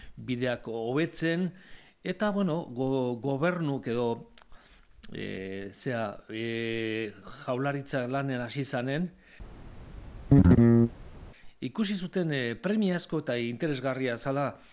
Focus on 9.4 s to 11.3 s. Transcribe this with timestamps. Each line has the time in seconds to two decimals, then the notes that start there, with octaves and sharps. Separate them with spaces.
10.32 C#3
10.38 F#2
10.45 F2
10.51 B2
10.57 A#2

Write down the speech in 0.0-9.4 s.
bideak hobetzen, eta, bueno, go, gobernuk edo, e, zera, e, jaularitza lanen hasi zanen,